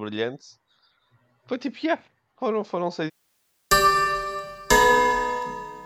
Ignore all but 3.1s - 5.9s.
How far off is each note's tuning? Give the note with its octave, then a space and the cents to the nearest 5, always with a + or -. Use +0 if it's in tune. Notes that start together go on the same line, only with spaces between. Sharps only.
G4 +0 D5 +15
B3 +0 D#4 +0 G#4 +45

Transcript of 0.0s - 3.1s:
brilhante. Foi tipo, yeah, foram, foram seis